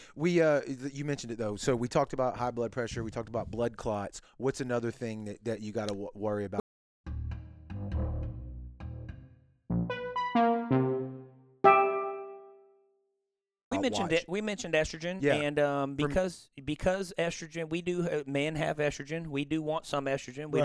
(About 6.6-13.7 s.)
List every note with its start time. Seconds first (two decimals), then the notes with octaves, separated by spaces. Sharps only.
7.06 D1
7.31 D#2
7.70 G1
7.92 D1
8.23 B1
8.80 D#1
9.09 C3
9.70 A#1
9.90 B4
10.16 B5
10.35 A#3
10.71 C3
11.64 G4 E5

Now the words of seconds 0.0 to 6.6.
we uh, you mentioned it though. So we talked about high blood pressure. We talked about blood clots. What's another thing that, that you got to w- worry about?